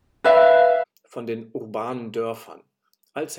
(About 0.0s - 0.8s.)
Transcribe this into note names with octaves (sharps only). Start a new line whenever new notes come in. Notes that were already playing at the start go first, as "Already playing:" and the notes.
B4 E5 F5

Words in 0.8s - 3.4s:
von den urbanen Dörfern, als